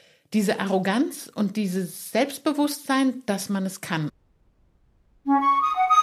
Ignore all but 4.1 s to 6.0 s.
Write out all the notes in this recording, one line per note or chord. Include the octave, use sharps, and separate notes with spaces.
C#4
C#6
D#6
F#5
D#6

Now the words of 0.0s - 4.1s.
diese Arroganz und dieses Selbstbewusstsein, dass man es kann.